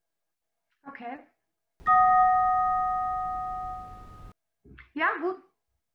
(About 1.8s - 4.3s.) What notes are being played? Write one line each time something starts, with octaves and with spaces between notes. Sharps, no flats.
F#5 D#6 A#6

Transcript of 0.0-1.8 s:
Okay.